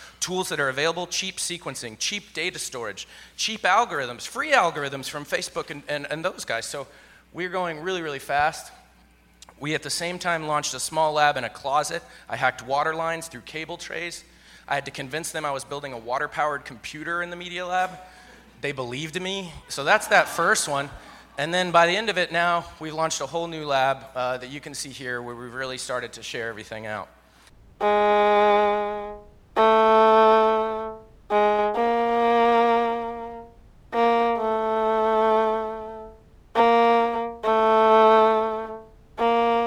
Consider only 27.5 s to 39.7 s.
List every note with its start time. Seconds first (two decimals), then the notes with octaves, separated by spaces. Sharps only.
27.81 G#3
29.57 A3
31.31 G#3
31.75 A#3
33.94 A#3
34.38 A3
36.56 A#3
37.44 A3
39.19 A#3